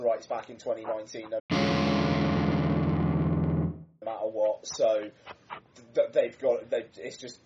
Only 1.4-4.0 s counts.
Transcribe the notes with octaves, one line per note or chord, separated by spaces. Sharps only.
E2 D3 G#3 C#4 F4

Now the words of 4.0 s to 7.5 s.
matter what. So th- they've got they it's just